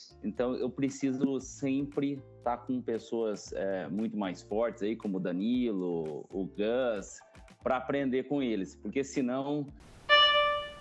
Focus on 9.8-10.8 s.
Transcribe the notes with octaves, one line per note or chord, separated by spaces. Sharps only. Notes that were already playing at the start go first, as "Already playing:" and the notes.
D5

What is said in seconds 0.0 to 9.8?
então eu preciso sempre estar com pessoas é, muito mais fortes aí, como o Danilo, o Gus, para aprender com eles, porque senão,